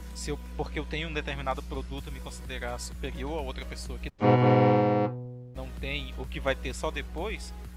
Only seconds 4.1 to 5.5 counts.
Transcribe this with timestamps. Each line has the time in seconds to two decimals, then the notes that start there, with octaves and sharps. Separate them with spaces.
4.21 G#2 B2
4.40 G#2